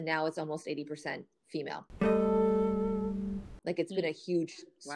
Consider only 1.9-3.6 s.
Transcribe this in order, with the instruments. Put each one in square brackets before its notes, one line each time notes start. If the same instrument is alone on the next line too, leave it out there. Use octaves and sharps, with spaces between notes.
[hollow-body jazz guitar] G3 A3 D#5 [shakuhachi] A4